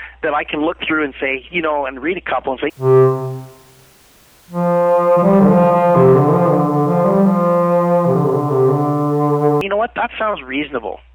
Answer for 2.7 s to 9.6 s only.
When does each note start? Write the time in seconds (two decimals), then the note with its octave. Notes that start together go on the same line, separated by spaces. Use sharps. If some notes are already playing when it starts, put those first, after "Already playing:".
2.80 C3
4.50 F3
5.19 F3
5.23 G3
5.41 D3
5.47 F3
5.71 F3
5.96 C3
6.14 D3
6.32 F3
6.50 D3
6.68 D3
6.87 F3
7.05 G3
7.23 F3
8.06 C3
8.14 D3
8.25 C3
8.33 D3
8.51 C3
8.69 D3